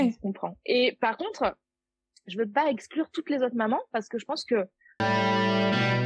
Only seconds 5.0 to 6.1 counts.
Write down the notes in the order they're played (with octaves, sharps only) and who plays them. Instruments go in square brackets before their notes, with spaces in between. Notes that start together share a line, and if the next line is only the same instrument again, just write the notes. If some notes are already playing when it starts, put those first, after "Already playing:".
Already playing: [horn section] A2 [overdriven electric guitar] G3
[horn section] B2 [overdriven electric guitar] G3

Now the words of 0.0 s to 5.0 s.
On se comprend. Et par contre, je veux pas exclure toutes les autres mamans parce que je pense que